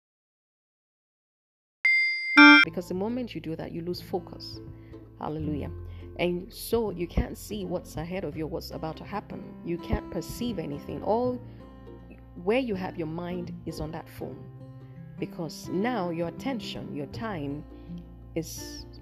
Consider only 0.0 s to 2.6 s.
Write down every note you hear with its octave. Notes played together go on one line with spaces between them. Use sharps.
C7
D4 F6 G6 D7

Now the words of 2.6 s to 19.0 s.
because the moment you do that, you lose focus. Hallelujah. And so you can't see what's ahead of you, what's about to happen. You can't perceive anything. All where you have your mind is on that phone. Because now your attention, your time is